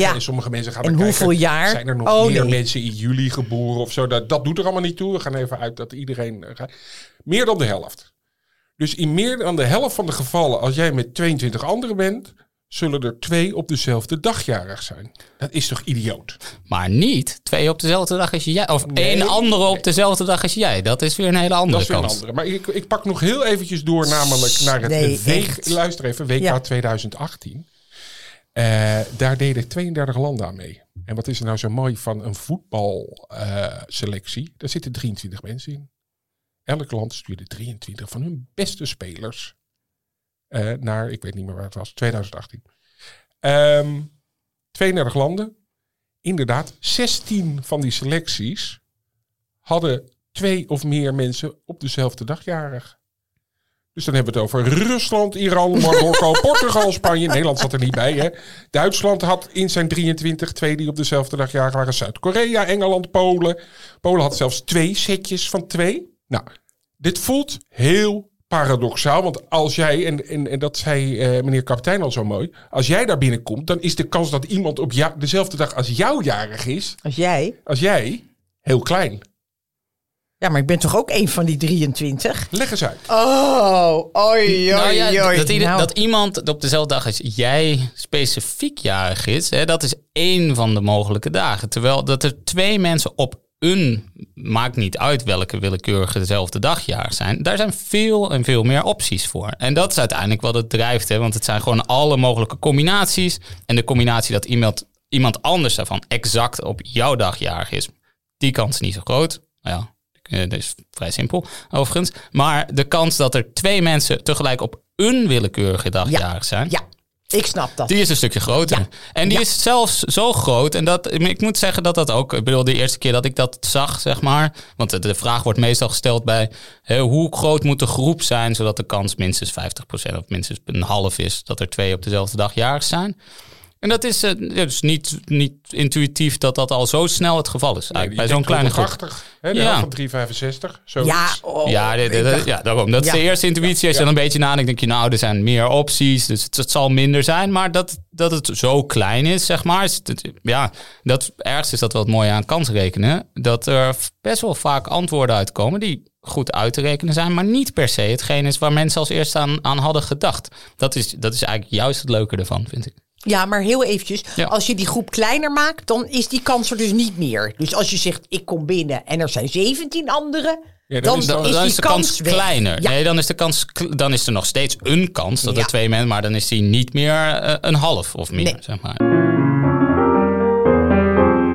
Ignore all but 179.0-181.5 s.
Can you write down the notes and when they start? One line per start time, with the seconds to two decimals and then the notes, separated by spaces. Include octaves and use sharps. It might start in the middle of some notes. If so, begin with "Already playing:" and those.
Already playing: A#2 C#4 F4
179.12 E3
179.37 C#3
179.62 F2 C#4
179.80 C#4
179.88 F2
179.97 G4 A#4
180.15 G3
180.40 A#3
180.65 E2 G#4 C5
180.90 G3
181.16 F2 G#4 C5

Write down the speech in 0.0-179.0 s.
Ja. En sommige mensen gaan En dan hoeveel kijken, jaar? Zijn er nog Oh, meer nee. mensen in juli geboren of zo? Dat, dat doet er allemaal niet toe. We gaan even uit dat iedereen... eh, gaat. Meer dan de helft. Dus in meer dan de helft van de gevallen, als jij met 22 anderen bent... zullen er twee op dezelfde dag jarig zijn. Dat is toch idioot? Maar niet twee op dezelfde dag als jij. Of Nee. één andere op dezelfde dag als jij. Dat is weer een hele andere Dat is weer een andere. Maar ik, ik pak nog heel eventjes door, namelijk naar het Nee. Luister even, WK Ja. 2018. Eh, daar deden 32 landen aan mee. En wat is er nou zo mooi van een voetbalselectie? daar zitten 23 mensen in. Elk land stuurde 23 van hun beste spelers eh, naar, ik weet niet meer waar het was, 2018. Ehm 32 landen. Inderdaad, 16 van die selecties hadden twee of meer mensen op dezelfde dag jarig. Dus dan hebben we het over Rusland, Iran, Marokko, Portugal, Spanje. Nederland zat er niet bij. Hè? Duitsland had in zijn 23 twee die op dezelfde dag jarig waren. Zuid-Korea, Engeland, Polen. Polen had zelfs twee setjes van twee. Nou, dit voelt heel paradoxaal. Want als jij, en, en, en dat zei eh, meneer kapitein al zo mooi. Als jij daar binnenkomt, dan is de kans dat iemand op jou, dezelfde dag als jou jarig is. Als jij. Als jij, heel klein. Ja, maar ik ben toch ook een van die 23? Leg eens uit. Oh, oi, Nou ja, oi, oi. dat, Nou, dat iemand op dezelfde dag als jij specifiek jarig is, hè, dat is één van de mogelijke dagen. Terwijl dat er twee mensen op een, maakt niet uit welke willekeurige dezelfde dag jarig zijn. Daar zijn veel en veel meer opties voor. En dat is uiteindelijk wat het drijft, hè, want het zijn gewoon alle mogelijke combinaties. En de combinatie dat iemand, iemand anders daarvan exact op jouw dag jarig is, die kans is niet zo groot. Nou ja, eh, dat is vrij simpel, overigens. Maar de kans dat er twee mensen tegelijk op een willekeurige dag Ja. jarig zijn, ja, ik snap dat. die is een stukje groter. Ja. En die Ja. is zelfs zo groot. En dat, ik moet zeggen dat dat ook. Ik bedoel, de eerste keer dat ik dat zag, zeg maar. Want de, vraag wordt meestal gesteld bij. hè, hoe groot moet de groep zijn. zodat de kans minstens 50% of minstens een half is. dat er twee op dezelfde dag jarig zijn. En dat is eh, ja, dus niet, niet intuïtief dat dat al zo snel het geval is. eigenlijk, bij zo'n kleine groep. 80, hè, de Ja. van 365. Zoiets. ja, oh, Ja, de- de- de- ja, daarom. Dat is de eerste intuïtie. Als je dan een beetje nadenkt, denk je, nou, er zijn meer opties. Dus het, het zal minder zijn. Maar dat, dat het zo klein is, zeg maar. Is het, ja, dat ergste is dat wel het mooie aan kansrekenen. Dat er best wel vaak antwoorden uitkomen die goed uit te rekenen zijn. Maar niet per se hetgeen is waar mensen als eerste aan, aan hadden gedacht. Dat is, dat is eigenlijk juist het leuke ervan, vind ik. Ja, maar heel eventjes. Ja. Als je die groep kleiner maakt, dan is die kans er dus niet meer. Dus als je zegt, ik kom binnen en er zijn 17 anderen, Ja, dan dan, is dan, dan- is dan die is de kans, kleiner. Ja. Nee, dan is, de kans, dan is er nog steeds een kans dat Ja. er twee mensen, maar dan is die niet meer eh, een half of meer. Nee. Zeg maar.